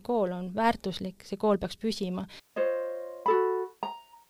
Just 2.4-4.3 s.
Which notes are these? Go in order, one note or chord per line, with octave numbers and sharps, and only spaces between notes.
F4 C5 C#5 D#5
F#4 A4 B5
A#5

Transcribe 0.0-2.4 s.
kool on väärtuslik, see kool peaks püsima,